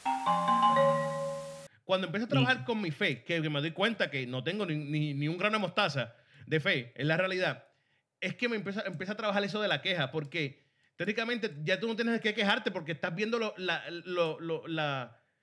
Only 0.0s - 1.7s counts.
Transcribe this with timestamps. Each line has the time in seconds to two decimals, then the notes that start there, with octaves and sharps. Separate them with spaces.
0.05 C4 G5 A#5
0.26 F3 G#5 C6
0.48 A#3 G#5 C6
0.62 G#5 C6
0.70 D#3
0.76 C#5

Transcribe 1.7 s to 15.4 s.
Cuando empiezo a trabajar con mi fe, que, que me doy cuenta que no tengo ni, ni, ni un grano de mostaza de fe, es la realidad, es que me empieza, empieza a trabajar eso de la queja, porque técnicamente ya tú no tienes que quejarte porque estás viendo lo, la, lo- lo- la-